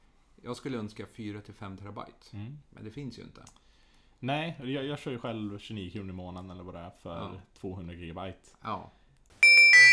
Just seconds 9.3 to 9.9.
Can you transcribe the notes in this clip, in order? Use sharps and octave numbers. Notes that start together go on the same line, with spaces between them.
D7
D7
B6